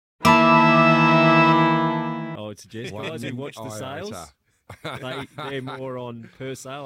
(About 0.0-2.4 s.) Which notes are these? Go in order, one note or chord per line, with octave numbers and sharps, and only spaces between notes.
D#3 E3 A#3 E4 E5 A5 B5 D6